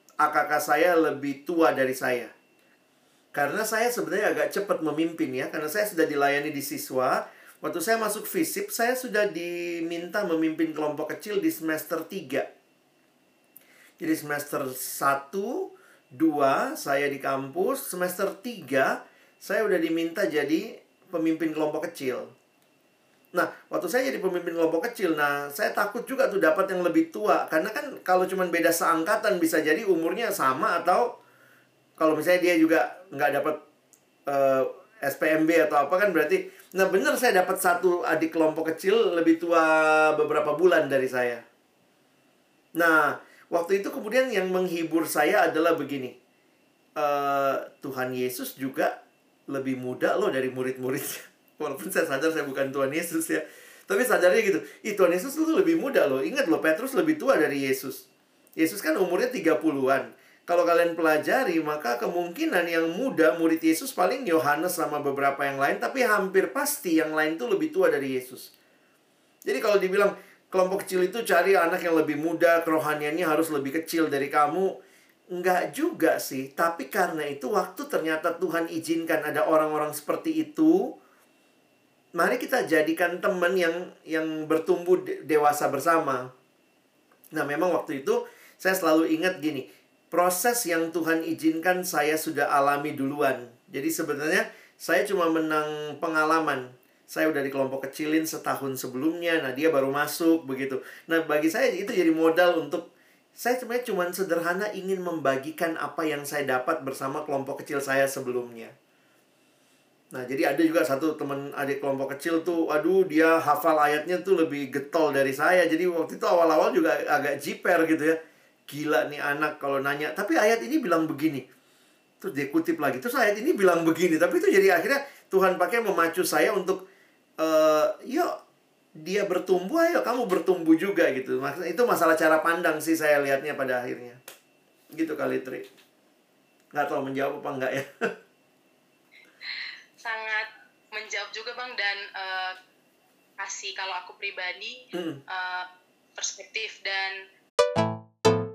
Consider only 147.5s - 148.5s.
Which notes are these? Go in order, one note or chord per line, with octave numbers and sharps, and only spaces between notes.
B4 D5
A2 E3 A3 E4
A2 F3 B3 E4 A4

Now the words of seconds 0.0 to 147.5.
AKK saya lebih tua dari saya. Karena saya sebenarnya agak cepat memimpin ya, karena saya sudah dilayani di siswa, Waktu saya masuk FISIP, saya sudah diminta memimpin kelompok kecil di semester 3. Jadi semester 1, 2 saya di kampus, semester 3 saya udah diminta jadi pemimpin kelompok kecil. Nah, waktu saya jadi pemimpin kelompok kecil, nah saya takut juga tuh dapat yang lebih tua. Karena kan kalau cuma beda seangkatan bisa jadi umurnya sama atau kalau misalnya dia juga nggak dapat uh, SPMB atau apa kan berarti nah benar saya dapat satu adik kelompok kecil lebih tua beberapa bulan dari saya. Nah, waktu itu kemudian yang menghibur saya adalah begini. Uh, Tuhan Yesus juga lebih muda loh dari murid-muridnya. Walaupun saya sadar saya bukan Tuhan Yesus ya. Tapi sadarnya gitu, Ih, Tuhan Yesus itu lebih muda loh. Ingat loh, Petrus lebih tua dari Yesus. Yesus kan umurnya 30-an. Kalau kalian pelajari, maka kemungkinan yang muda murid Yesus paling Yohanes sama beberapa yang lain, tapi hampir pasti yang lain itu lebih tua dari Yesus. Jadi kalau dibilang kelompok kecil itu cari anak yang lebih muda, kerohaniannya harus lebih kecil dari kamu, enggak juga sih. Tapi karena itu waktu ternyata Tuhan izinkan ada orang-orang seperti itu, mari kita jadikan teman yang yang bertumbuh dewasa bersama. Nah, memang waktu itu saya selalu ingat gini, proses yang Tuhan izinkan saya sudah alami duluan. Jadi sebenarnya saya cuma menang pengalaman. Saya udah di kelompok kecilin setahun sebelumnya, nah dia baru masuk begitu. Nah bagi saya itu jadi modal untuk saya sebenarnya cuma sederhana ingin membagikan apa yang saya dapat bersama kelompok kecil saya sebelumnya. Nah, jadi ada juga satu teman adik kelompok kecil tuh, aduh dia hafal ayatnya tuh lebih getol dari saya. Jadi waktu itu awal-awal juga agak jiper gitu ya gila nih anak kalau nanya. Tapi ayat ini bilang begini. Terus dia kutip lagi. Terus ayat ini bilang begini. Tapi itu jadi akhirnya Tuhan pakai memacu saya untuk uh, yuk dia bertumbuh. Ayo kamu bertumbuh juga gitu. Maksudnya itu masalah cara pandang sih saya lihatnya pada akhirnya. Gitu kali Tri. Nggak tahu menjawab apa enggak ya? Sangat menjawab juga bang. Dan uh, kasih kalau aku pribadi hmm. uh, perspektif dan